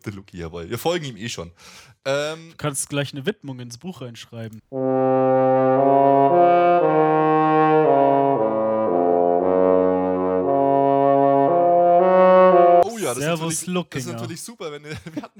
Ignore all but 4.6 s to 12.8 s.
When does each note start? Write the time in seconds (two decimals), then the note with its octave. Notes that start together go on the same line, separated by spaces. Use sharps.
4.74 C3
5.77 C#3
6.30 F3
6.81 D#3
7.85 C#3
8.36 A2
8.89 F2
9.40 F#2
10.44 C#3
11.48 F3
11.99 F#3
12.51 F3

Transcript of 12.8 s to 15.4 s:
oh ja, das, Servus ist natürlich, das ist natürlich super, wenn wir hatten